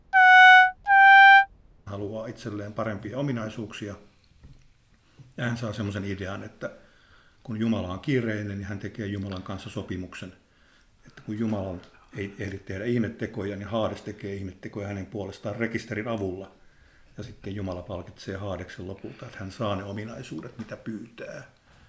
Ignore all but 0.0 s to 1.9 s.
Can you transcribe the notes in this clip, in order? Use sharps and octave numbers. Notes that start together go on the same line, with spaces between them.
F#5
G5